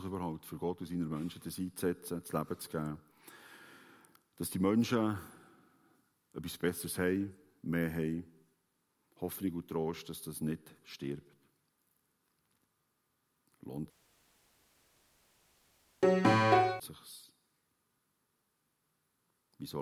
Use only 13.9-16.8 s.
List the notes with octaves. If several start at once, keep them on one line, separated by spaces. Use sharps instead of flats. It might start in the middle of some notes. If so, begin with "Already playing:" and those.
F#3
A2
F#4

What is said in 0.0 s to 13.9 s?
überhaupt, für Gott und seine Menschen das einzusetzen, das Leben zu geben? Dass die Menschen etwas Besseres haben, mehr haben, Hoffnung und Trost, dass das nicht stirbt. Lohnt